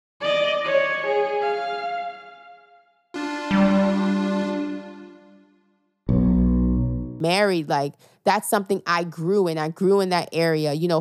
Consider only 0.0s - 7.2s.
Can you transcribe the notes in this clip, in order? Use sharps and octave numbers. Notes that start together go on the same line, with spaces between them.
D5 D#5
C#5
G#4
F5
D4 F4
G3
B1